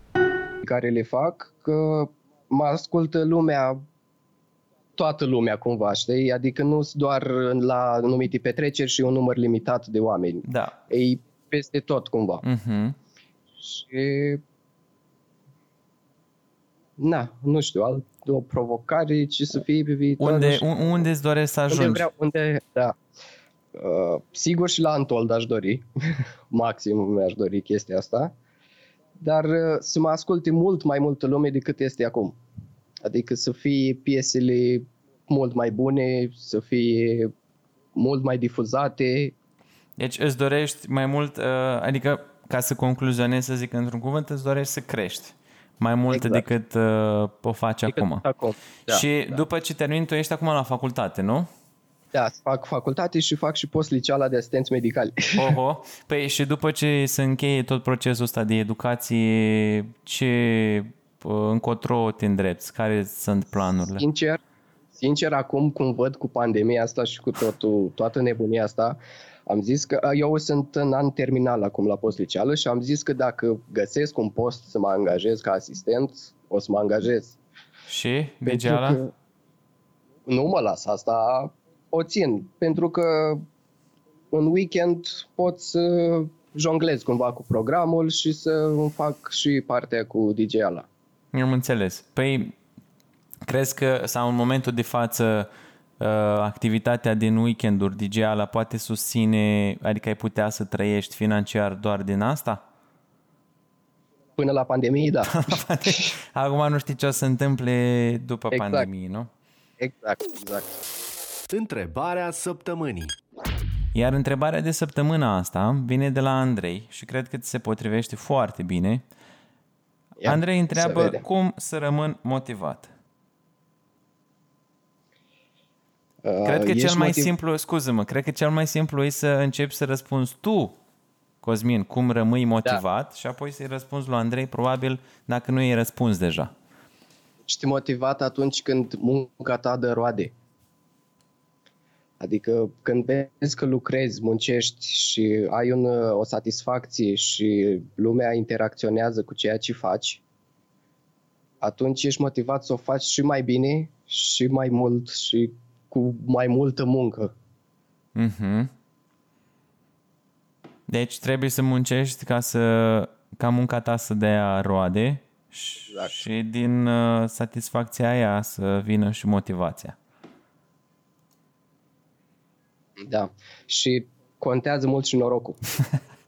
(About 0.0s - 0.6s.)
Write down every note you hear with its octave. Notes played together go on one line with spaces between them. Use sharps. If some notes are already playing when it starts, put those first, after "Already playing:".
F#4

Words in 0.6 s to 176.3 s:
care le fac, că mă ascultă lumea, toată lumea cumva, știi? Adică nu doar la anumite petreceri și un număr limitat de oameni. Da. Ei peste tot cumva. Uh-huh. Și na, nu știu, alt, o provocare ce să fie pe viitor. Unde, unde îți dorești să ajungi? Unde vreau, unde, da. Uh, sigur și la Antold aș dori, maxim mi-aș dori chestia asta, dar uh, să mă asculte mult mai multă lume decât este acum. Adică să fie piesele mult mai bune, să fie mult mai difuzate. Deci îți dorești mai mult, uh, adică ca să concluzionez să zic într-un cuvânt, îți dorești să crești mai mult exact. decât uh, o faci decât acum. acum. Da, și da. după ce termin, tu ești acum la facultate, nu? Da, fac facultate și fac și post liceala de asistenți medicali. Oho, păi și după ce se încheie tot procesul ăsta de educație, ce uh, încotro te îndrepți? Care sunt planurile? Sincer, sincer acum cum văd cu pandemia asta și cu totul, toată nebunia asta, am zis că eu sunt în an terminal acum la post liceală și am zis că dacă găsesc un post să mă angajez ca asistent, o să mă angajez. Și Bigeala? Nu mă las, asta o țin, pentru că în weekend pot să jonglez cumva cu programul și să îmi fac și partea cu DJ-ala. Am înțeles. Păi, crezi că, sau în momentul de față, Uh, activitatea din weekenduri dj poate susține, adică ai putea să trăiești financiar doar din asta? Până la pandemie, da. Acum nu știi ce o să se întâmple după exact. pandemie, nu? Exact, exact. Întrebarea săptămânii. Iar întrebarea de săptămâna asta vine de la Andrei și cred că ți se potrivește foarte bine. Ia, Andrei întreabă cum să rămân motivat. Cred că cel mai motiv... simplu, scuză-mă, cred că cel mai simplu e să începi să răspunzi tu, Cosmin, cum rămâi motivat da. și apoi să-i răspunzi lui Andrei, probabil, dacă nu i răspuns deja. Știi motivat atunci când munca ta dă roade. Adică când vezi că lucrezi, muncești și ai un, o satisfacție și lumea interacționează cu ceea ce faci, atunci ești motivat să o faci și mai bine și mai mult și cu mai multă muncă. Mm-hmm. Deci trebuie să muncești ca să ca munca ta să dea roade exact. și din uh, satisfacția aia să vină și motivația. Da. Și contează mult și norocul.